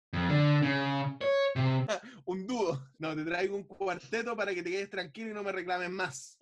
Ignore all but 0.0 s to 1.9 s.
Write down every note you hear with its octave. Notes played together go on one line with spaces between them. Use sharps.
F2
D3
C#3
C#5
C3